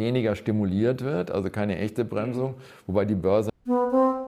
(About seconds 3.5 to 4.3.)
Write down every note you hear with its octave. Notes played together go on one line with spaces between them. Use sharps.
B3
C4